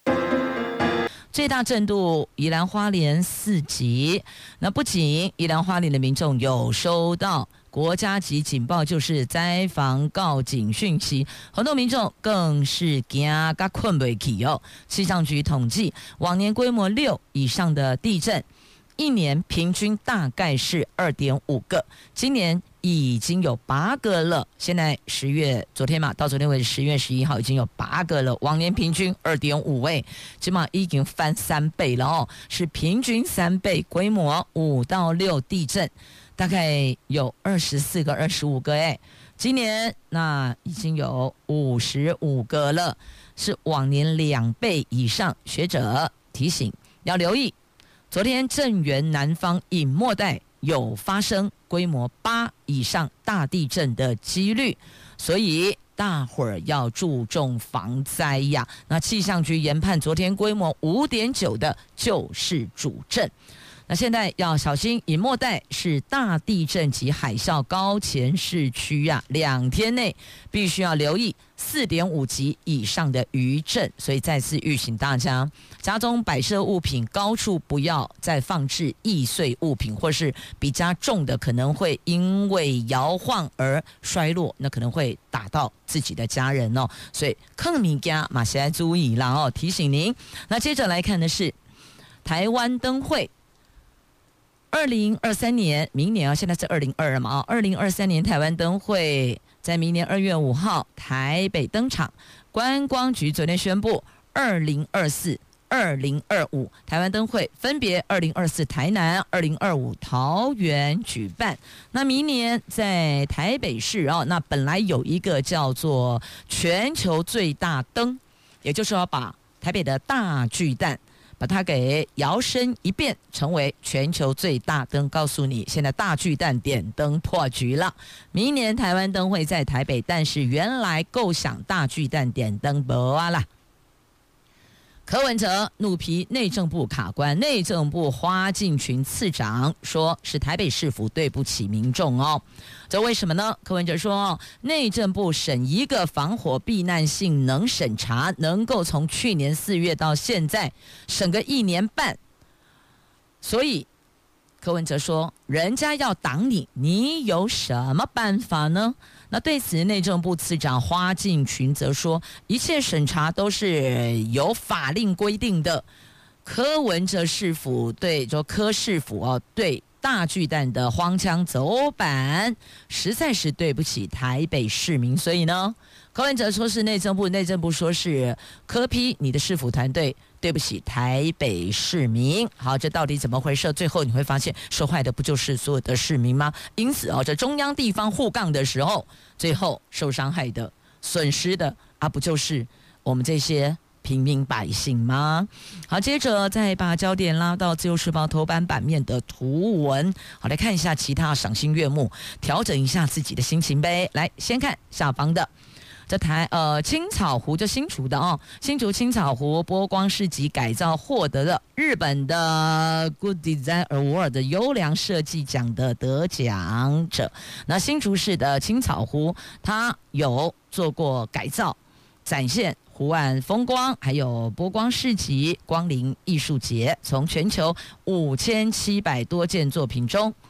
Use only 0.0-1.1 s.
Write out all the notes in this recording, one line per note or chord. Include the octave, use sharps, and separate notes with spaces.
F2 E3 C4
C4
A#3
F2 E3 A#3